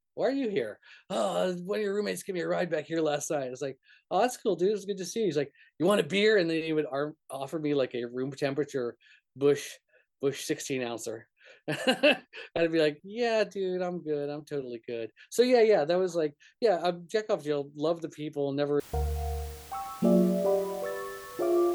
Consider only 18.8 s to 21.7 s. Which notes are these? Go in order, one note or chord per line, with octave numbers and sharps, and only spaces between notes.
D2 A#4 F5 F#5
G5 C#6 E6
F#3 A#3 F4 G#4 D5 E5
G4 D5 D#5 F#5 B5
B4 C#6 E6 A6
F4 G#4 C#5 E5 F5 D6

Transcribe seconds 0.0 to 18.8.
Why are you here? Oh one of your roommates gave me a ride back here last night. It's like oh that's cool dude. It's good to see you. He's like you want a beer? And then he would ar- offer me like a room temperature Busch Busch 16 ouncer I'd be like, yeah, dude, I'm good. I'm totally good. So yeah, yeah, that was like, yeah, I'm Jack Off Jill, love the people, never